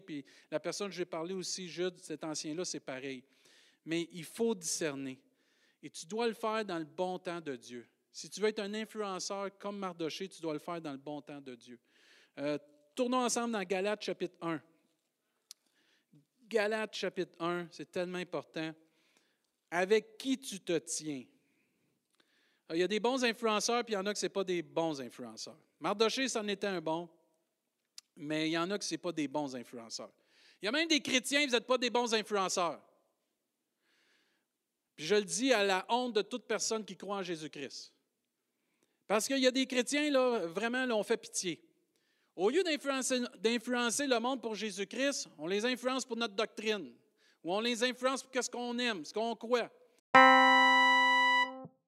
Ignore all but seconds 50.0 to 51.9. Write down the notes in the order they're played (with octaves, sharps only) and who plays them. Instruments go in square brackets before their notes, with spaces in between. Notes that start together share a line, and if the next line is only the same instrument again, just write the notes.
[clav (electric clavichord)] C4 [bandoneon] B5